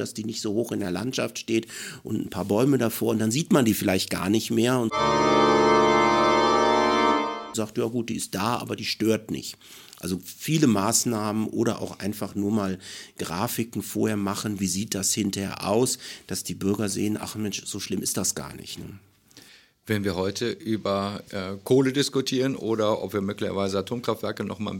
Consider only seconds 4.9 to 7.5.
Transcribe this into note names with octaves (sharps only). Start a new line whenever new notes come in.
D2 A#2 D#4 A4 C6 D6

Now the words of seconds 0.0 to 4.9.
dass die nicht so hoch in der Landschaft steht und ein paar Bäume davor und dann sieht man die vielleicht gar nicht mehr und